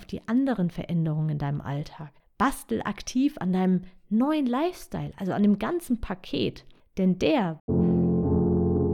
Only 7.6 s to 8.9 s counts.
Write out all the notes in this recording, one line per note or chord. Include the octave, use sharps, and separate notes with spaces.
F1 F2 C#3 F3
F1 F2 C#3 F3
C#3 F3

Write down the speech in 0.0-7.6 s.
die anderen Veränderungen in deinem Alltag. Bastel aktiv an deinem neuen Lifestyle, also an dem ganzen Paket. Denn der